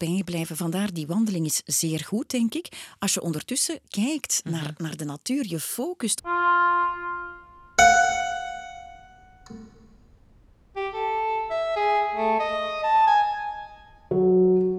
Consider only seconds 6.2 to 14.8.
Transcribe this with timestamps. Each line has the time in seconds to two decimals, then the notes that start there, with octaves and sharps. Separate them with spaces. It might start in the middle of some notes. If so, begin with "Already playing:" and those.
6.26 F4
7.79 F5 F#5
10.76 G4
10.94 A4
11.50 E5
11.76 G#4
12.15 A3
12.39 D#5
12.83 A5
13.07 G#5
14.11 F#3